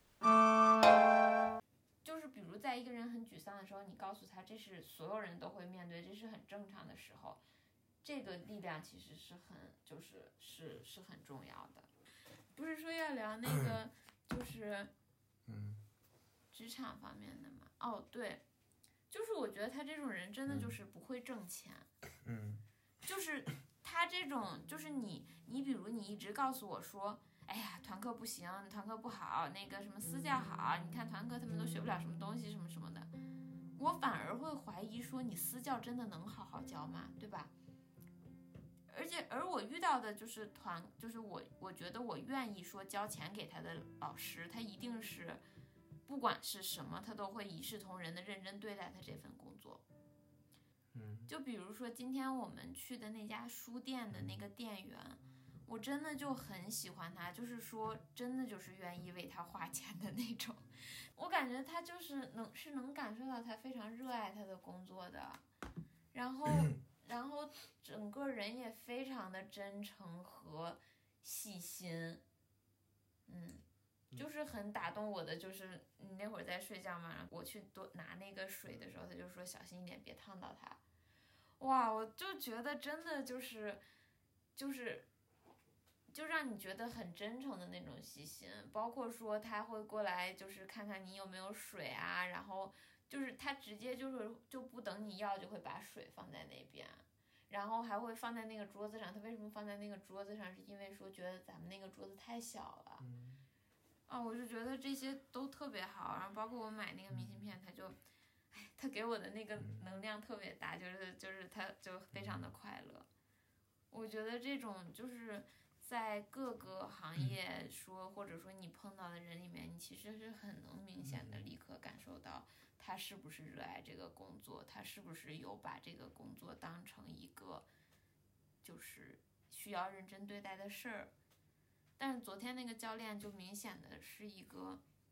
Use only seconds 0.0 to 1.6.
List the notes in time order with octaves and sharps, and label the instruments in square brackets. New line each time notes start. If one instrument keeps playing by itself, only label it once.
[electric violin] A3 [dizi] D6
[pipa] G#3 [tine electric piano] F5 [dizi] G5